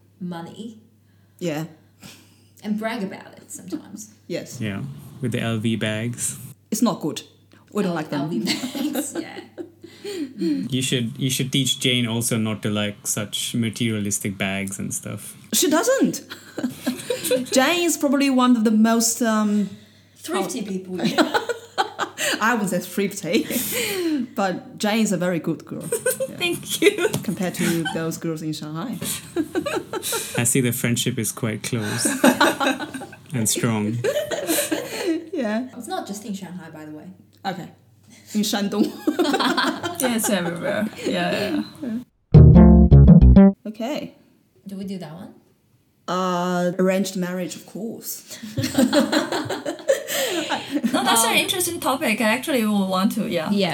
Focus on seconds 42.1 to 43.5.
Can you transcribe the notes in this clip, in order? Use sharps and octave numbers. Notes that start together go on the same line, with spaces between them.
D#2 B2 D#3
C#2 F3 A3
C#2 C#3
D#3 F3 G#3
B1
G3